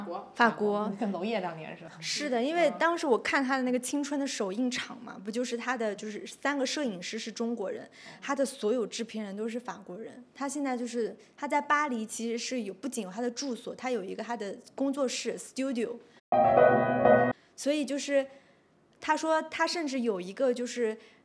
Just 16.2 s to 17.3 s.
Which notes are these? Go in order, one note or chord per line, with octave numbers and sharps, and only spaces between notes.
B2 D#5 G5
C#5 E5
B4 D#5
B2
C#5
B2 B4 D#5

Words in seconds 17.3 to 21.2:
所以就是他说他甚至有一个就是。